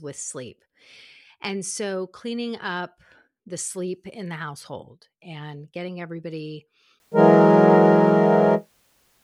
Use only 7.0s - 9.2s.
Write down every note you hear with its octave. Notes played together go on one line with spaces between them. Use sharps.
E3 F#3 G#3 A#4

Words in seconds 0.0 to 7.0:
with sleep. And so cleaning up the sleep in the household and getting everybody